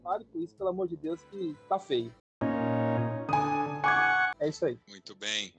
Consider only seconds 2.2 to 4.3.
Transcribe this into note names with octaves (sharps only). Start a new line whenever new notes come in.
A#2 C#4 D#4
D3 G#5 D#6
F#5 G#5 C#6 D6 G#6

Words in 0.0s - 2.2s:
Pare com isso, pelo amor de Deus, que tá feio.